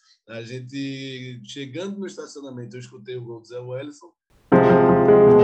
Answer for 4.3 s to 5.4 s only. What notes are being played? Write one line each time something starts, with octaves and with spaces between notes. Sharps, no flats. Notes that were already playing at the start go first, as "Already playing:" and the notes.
C3 F3 G#3
F3
F3
G#3
B2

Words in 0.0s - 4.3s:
A gente, chegando no estacionamento, eu escutei o gol do Zé Wellison